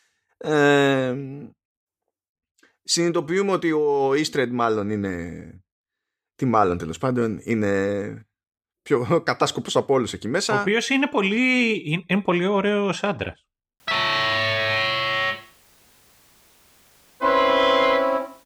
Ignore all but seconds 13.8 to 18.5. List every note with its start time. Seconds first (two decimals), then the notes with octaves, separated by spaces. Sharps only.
13.88 C#5 E5
17.22 C4 C#4 E4 B4 C6